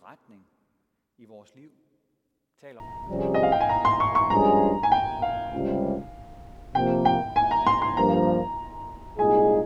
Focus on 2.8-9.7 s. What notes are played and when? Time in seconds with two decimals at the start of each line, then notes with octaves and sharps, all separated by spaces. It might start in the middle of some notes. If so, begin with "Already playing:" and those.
Already playing: A#5
3.08 F2 C3 G3 C#4 G#4
3.34 D#5
3.43 F5
3.52 G5
3.60 G#5
3.69 A#5
3.85 C6
4.00 C#6
4.15 C#6
4.30 G2 F3 G#3 C#4 G#4 A#5
4.83 G#5
4.92 G5
5.22 F5
5.53 C#2 C3 G3
6.74 C3 F3 A#3 G5
7.05 G5
7.36 G#5
7.51 A#5
7.67 C6
7.82 C6
7.97 G2 F3 A#3 A#5
9.19 C2 A#2 G#3 D#4 G#4 G#5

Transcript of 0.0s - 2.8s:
retning i vores liv, taler